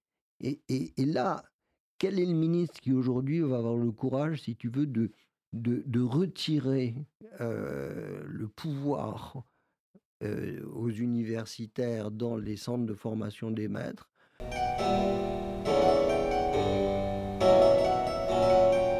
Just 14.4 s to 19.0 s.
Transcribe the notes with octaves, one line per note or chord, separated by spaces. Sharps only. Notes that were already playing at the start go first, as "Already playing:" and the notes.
Already playing: B2 A#3
G5
F#5
A#2 G3 B3 E5
E2 D3 A#3 C#4 E5
F#5
E5
G5
F#5
G2 D3 G3
B2 F#3 A#3 C#4 E4 E5
E5
E5
F#5
E5
A#2 F#3 C#4
E5
F#5
G5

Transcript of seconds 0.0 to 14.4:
Et, là, quel est le ministre qui aujourd'hui va avoir le courage, si tu veux, de, de, retirer euh, le pouvoir euh, aux universitaires dans les centres de formation des maîtres